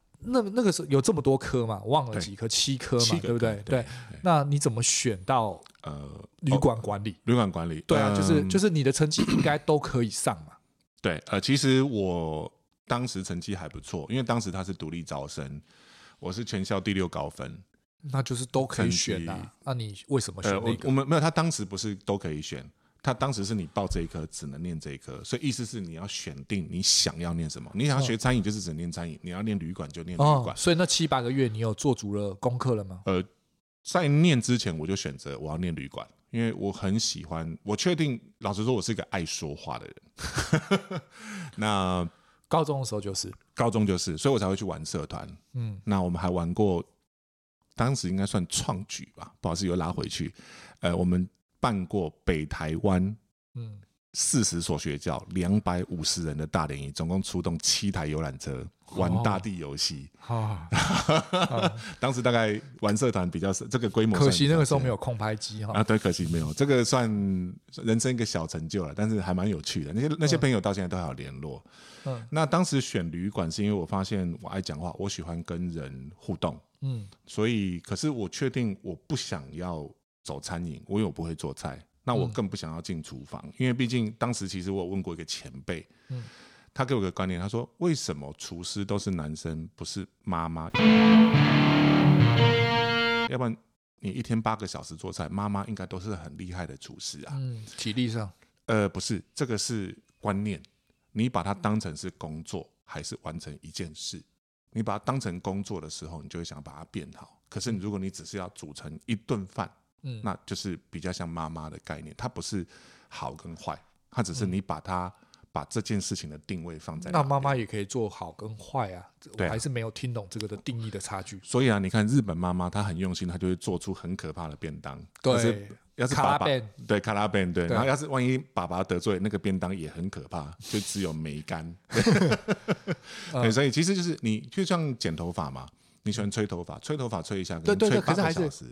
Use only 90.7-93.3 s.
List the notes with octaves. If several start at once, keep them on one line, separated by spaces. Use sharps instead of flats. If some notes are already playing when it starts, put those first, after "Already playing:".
A3 B4
D3 F#3
A#2
A#3 A#4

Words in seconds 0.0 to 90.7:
那那个时候有这么多颗嘛？忘了几颗，七颗嘛，对不对？对。那你怎么选到呃旅馆管理？旅馆管理，对啊，就是就是你的成绩应该都可以上嘛。对，呃，其实我当时成绩还不错，因为当时他是独立招生，我是全校第六高分，那就是都可以选啊。那你为什么选那个？我们没有，他当时不是都可以选。他当时是你报这一科只能念这一科，所以意思是你要选定你想要念什么。你想要学餐饮就是只能念餐饮，你要念旅馆就念旅馆。所以那七八个月你有做足了功课了吗？呃，在念之前我就选择我要念旅馆，因为我很喜欢。我确定，老实说，我是一个爱说话的人。那高中的时候就是，高中就是，所以我才会去玩社团。嗯，那我们还玩过，当时应该算创举吧，不好意思又拉回去。呃，我们。办过北台湾，嗯，四十所学校，两百五十人的大联谊，总共出动七台游览车玩大地游戏。哦，当时大概玩社团比较少，这个规模。可惜那个时候没有空拍机哈。啊，对，可惜没有，这个算人生一个小成就了，但是还蛮有趣的。那些那些朋友到现在都还有联络。嗯，那当时选旅馆是因为我发现我爱讲话，我喜欢跟人互动。嗯，所以可是我确定我不想要。走餐饮，我又不会做菜，那我更不想要进厨房，嗯、因为毕竟当时其实我有问过一个前辈，嗯、他给我个观念，他说为什么厨师都是男生，不是妈妈？